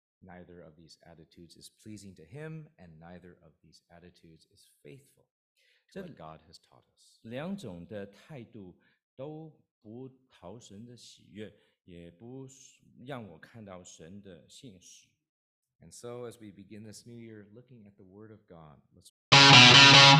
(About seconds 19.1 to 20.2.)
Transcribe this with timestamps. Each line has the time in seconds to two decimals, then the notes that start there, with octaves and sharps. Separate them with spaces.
19.33 C#3
19.53 B2
19.74 C#3
19.94 C#3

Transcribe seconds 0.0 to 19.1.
Neither of these attitudes is pleasing to Him, and neither of these attitudes is faithful to what God has taught us. 两种的态度都不讨神的喜悦，也不是让我看到神的信实。And so, as we begin this new year looking at the Word of God, let's